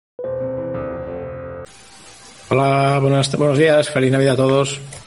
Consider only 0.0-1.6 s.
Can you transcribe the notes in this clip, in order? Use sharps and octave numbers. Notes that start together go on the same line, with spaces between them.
B4
E1 C5
C3
E3
D2
F1
F1
F1